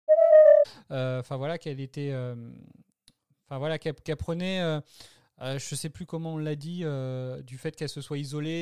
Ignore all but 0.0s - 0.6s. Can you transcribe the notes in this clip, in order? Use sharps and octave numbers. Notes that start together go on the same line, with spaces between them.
D#5
E5
D#5
D5